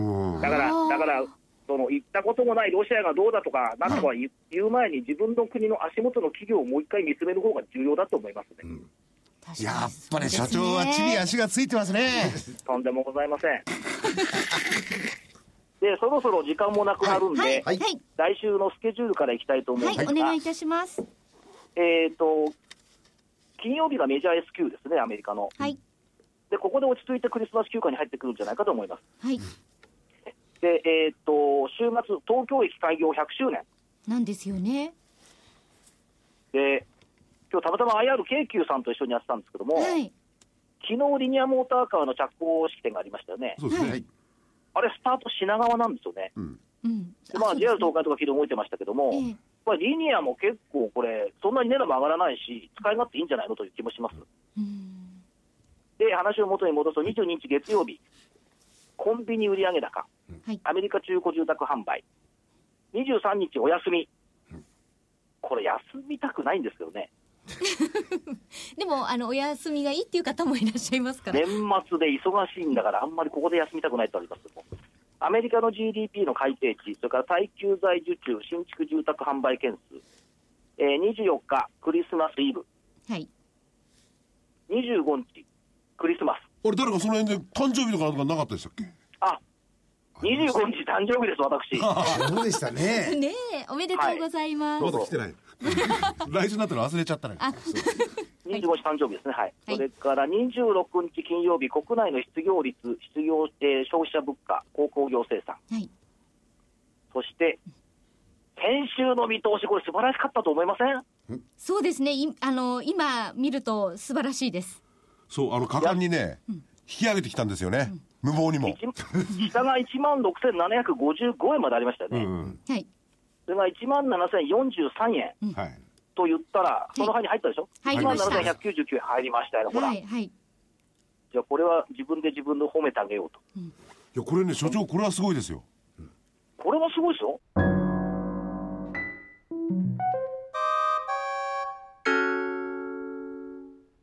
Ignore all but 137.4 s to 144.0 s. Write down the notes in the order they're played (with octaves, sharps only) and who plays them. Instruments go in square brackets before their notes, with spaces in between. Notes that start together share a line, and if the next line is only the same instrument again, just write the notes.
[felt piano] G1 F#2 G#6
B6
[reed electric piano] E4
F#3
B2
F#5
C5
[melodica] C5 D#5 D6 D#6
C#5 G5
[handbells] C#4 F#4 A4 F6 G#6 C#7